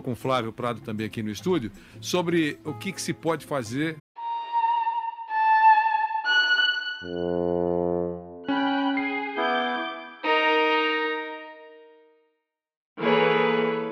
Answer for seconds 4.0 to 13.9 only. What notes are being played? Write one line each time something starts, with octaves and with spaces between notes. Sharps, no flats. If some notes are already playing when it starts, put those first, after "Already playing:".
A#5
A5
F#6
F2
C#4 G5 B5 F#6
G#4 C7
B3 E4 D6 G6
D#4 A#4
E3 A#3 G#4 A4 B4 C#5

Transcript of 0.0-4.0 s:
com o Flávio Prado também aqui no estúdio, sobre o que, que se pode fazer,